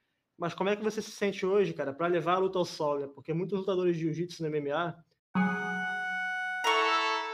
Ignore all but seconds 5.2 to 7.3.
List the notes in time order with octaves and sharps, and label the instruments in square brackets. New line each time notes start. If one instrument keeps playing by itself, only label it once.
[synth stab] F#3 G#4 [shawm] F#5
[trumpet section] E4 A4 [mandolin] A#5 C#6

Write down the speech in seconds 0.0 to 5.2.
Mas como é que você se sente hoje, cara, para levar a luta ao solo? Né? Porque muitos lutadores de jiu-jitsu no MMA,